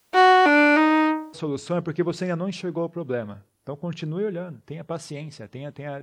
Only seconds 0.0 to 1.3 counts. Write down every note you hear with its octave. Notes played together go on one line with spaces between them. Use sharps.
F#4
D4
D#4